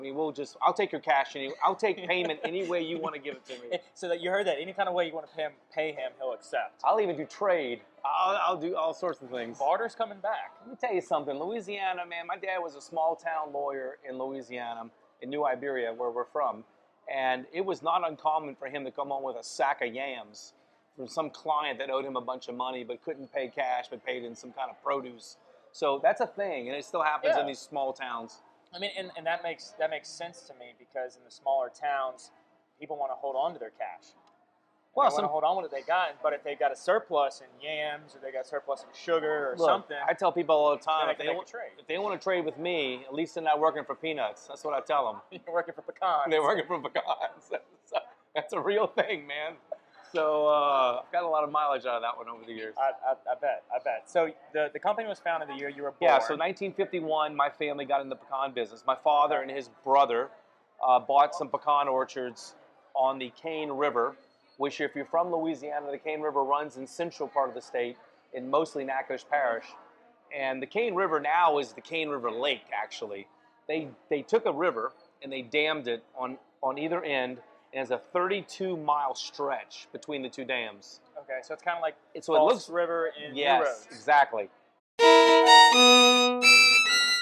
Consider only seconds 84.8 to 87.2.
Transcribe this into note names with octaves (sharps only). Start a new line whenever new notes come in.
E4 A#4
F#5 A#5
B3 D#6
E6 D7
F6 B6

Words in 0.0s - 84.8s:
I mean, we'll just, I'll take your cash any, I'll take payment any way you want to give it to me. So that you heard that any kind of way you want to pay him, pay him he'll accept. I'll even do trade. I'll, I'll do all sorts of things. Barter's coming back. Let me tell you something. Louisiana, man, my dad was a small town lawyer in Louisiana, in New Iberia, where we're from. And it was not uncommon for him to come home with a sack of yams from some client that owed him a bunch of money but couldn't pay cash but paid in some kind of produce. So that's a thing, and it still happens Yeah. in these small towns. I mean, and, and that makes that makes sense to me because in the smaller towns, people want to hold on to their cash. Well, Well, they want some- to hold on to what they got, but if they got a surplus in yams or they got surplus in sugar or Look, something, I tell people all the time if they, a want, trade. if they want to trade with me, at least they're not working for peanuts. That's what I tell them. you're working for pecans. They're working for pecans. So that's a real thing, man. So uh, I've got a lot of mileage out of that one over the years. I, I, I bet. I bet. So the, the company was founded the year you were born. Yeah, so 1951, my family got in the pecan business. My father and his brother uh, bought some pecan orchards on the Cane River, which, if you're from Louisiana, the Cane River runs in central part of the state, in mostly Natchitoches Parish. And the Cane River now is the Cane River Lake, actually. They, they took a river and they dammed it on, on either end, and it's a 32 mile stretch between the two dams. Okay, so it's kind of like So it looks River in New Yes, exactly.